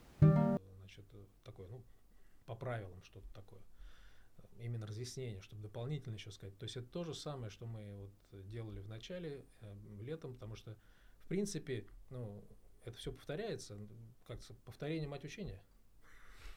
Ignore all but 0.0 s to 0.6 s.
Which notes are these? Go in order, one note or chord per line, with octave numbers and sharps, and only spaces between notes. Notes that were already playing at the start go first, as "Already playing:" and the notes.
D#3 G3
A#3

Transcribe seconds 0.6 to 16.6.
значит, такое, ну, по правилам что-то такое. Именно разъяснение, чтобы дополнительно еще сказать. То есть это то же самое, что мы вот делали в начале, э, летом, потому что, в принципе, ну, это все повторяется, как повторение мать учения.